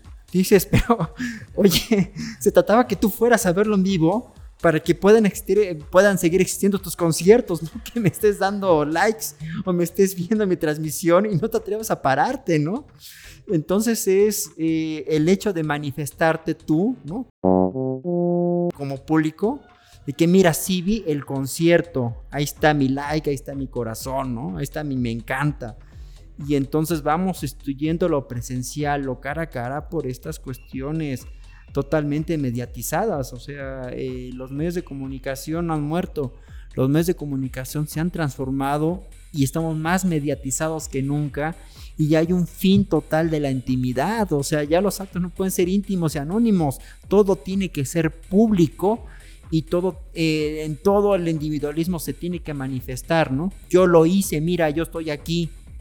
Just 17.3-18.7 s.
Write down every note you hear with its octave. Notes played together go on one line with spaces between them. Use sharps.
F#2
C3
F3